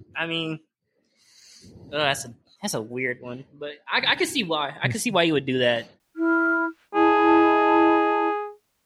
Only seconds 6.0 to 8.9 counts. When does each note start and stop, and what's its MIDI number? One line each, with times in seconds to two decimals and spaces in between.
6.15 6.66 64
6.15 6.66 89
6.94 8.28 64
6.94 8.50 68
6.94 8.28 75
6.94 8.28 81